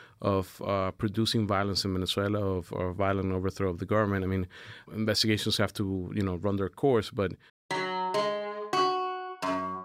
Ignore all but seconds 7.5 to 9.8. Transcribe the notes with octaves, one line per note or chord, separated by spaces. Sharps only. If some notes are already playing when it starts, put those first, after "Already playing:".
F#3
G#3
F#4
F#2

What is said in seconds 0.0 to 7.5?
of uh, producing violence in Venezuela of, or violent overthrow of the government. I mean, investigations have to you know run their course, but